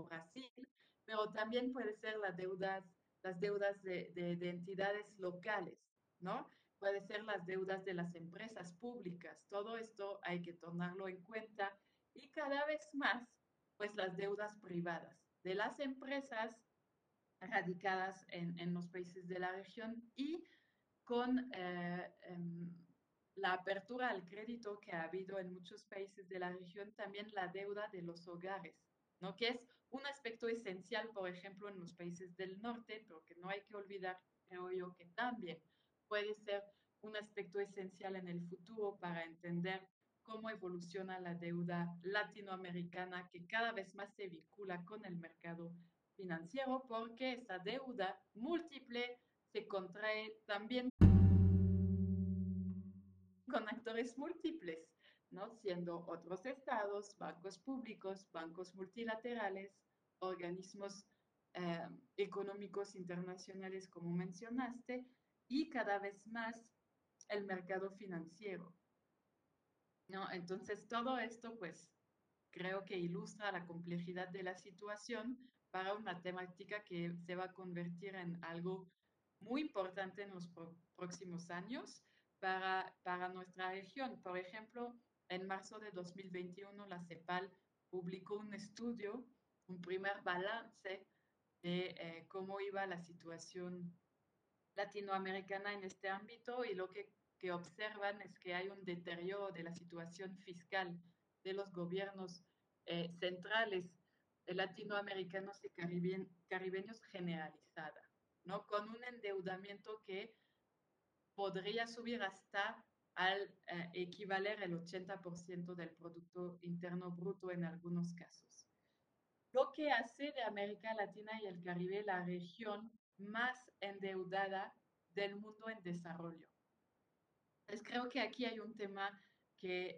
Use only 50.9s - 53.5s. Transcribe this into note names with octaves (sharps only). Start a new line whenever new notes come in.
F#2 G3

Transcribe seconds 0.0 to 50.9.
Brasil, pero también puede ser las deudas, las deudas de, de, entidades locales, ¿no? Puede ser las deudas de las empresas públicas. Todo esto hay que tomarlo en cuenta y cada vez más, pues las deudas privadas de las empresas radicadas en, en los países de la región y con eh, em, la apertura al crédito que ha habido en muchos países de la región, también la deuda de los hogares, ¿no? que es un aspecto esencial, por ejemplo, en los países del norte, pero que no hay que olvidar, creo yo, que también puede ser un aspecto esencial en el futuro para entender cómo evoluciona la deuda latinoamericana que cada vez más se vincula con el mercado financiero, porque esa deuda múltiple se contrae también